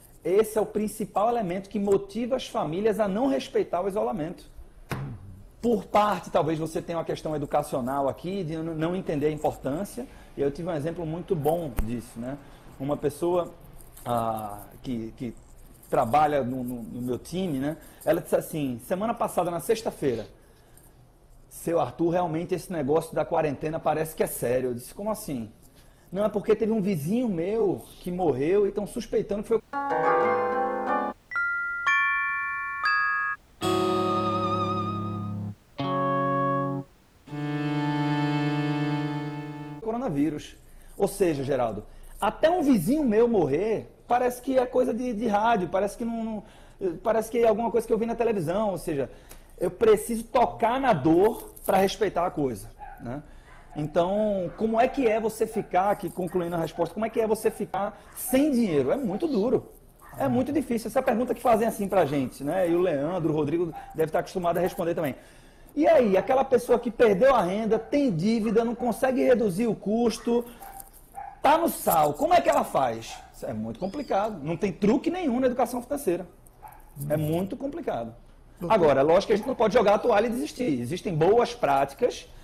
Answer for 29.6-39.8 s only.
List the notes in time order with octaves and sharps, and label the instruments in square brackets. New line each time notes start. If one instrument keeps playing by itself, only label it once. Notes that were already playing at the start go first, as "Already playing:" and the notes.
[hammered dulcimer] C#4
D#3 E3
F4 G4 G#4 C#5
G#2 A3 C6
C4
B3 C#4 D5
[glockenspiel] F6 B6
C#6 A6 D7
D#6 G#6 E7
[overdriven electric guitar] G#2 F3 [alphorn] F#3 [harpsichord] E4 F#4 [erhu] D#6
[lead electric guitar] C#3 F#3 [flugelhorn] C#5
[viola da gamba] D3 D#3 A4